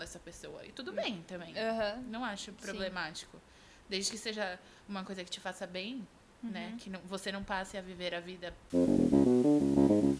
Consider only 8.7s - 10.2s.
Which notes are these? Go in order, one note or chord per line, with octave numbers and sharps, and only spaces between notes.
F2
G1
E1
C#2
B2
D3
C#2
C#2
G#2
C#2